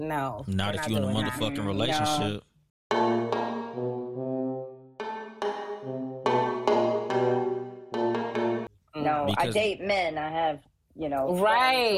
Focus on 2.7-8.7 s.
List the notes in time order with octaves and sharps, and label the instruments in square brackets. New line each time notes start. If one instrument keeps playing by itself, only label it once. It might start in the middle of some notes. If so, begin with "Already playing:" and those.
[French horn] A#2 [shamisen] A3
[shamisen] A#3
[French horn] B2
C3
[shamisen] A3
G#3
[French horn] C3
[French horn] B2 [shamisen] A3
[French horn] A#2 [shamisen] G#3
[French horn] B2 [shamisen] G3
[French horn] A#2 [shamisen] A3
[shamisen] A#3
[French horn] A#2 [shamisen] A3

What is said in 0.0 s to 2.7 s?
No, not if you're in a doing that. motherfucking No. relationship.